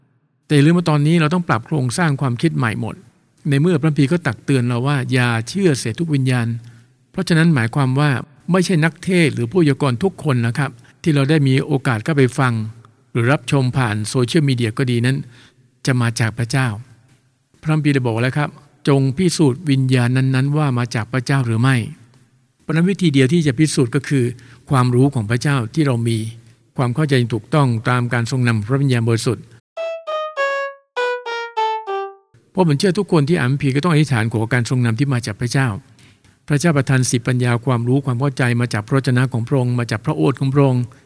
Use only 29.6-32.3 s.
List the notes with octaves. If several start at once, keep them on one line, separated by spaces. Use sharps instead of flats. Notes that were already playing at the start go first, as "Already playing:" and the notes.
E5
D#5
C#5
B4
A#4
A4
G4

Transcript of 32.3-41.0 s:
เพราะผมเชื่อทุกคนที่อ่านพีก็ต้องอธิษฐานขอการทรงนำที่มาจากพระเจ้าพระเจ้าประทานสิปัญญาความรู้ความเข้าใจมาจากพระชนะของพระองค์มาจากพระโอษฐ์ของพระองค์